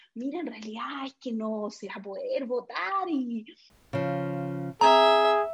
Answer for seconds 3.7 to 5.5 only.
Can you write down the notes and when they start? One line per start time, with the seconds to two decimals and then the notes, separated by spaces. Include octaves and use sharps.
3.93 C#3 F3
4.81 C4 G#4 E5 A#5